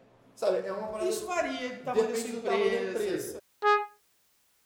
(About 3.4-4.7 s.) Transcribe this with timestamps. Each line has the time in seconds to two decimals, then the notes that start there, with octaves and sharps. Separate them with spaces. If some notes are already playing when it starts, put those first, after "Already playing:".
3.64 G#4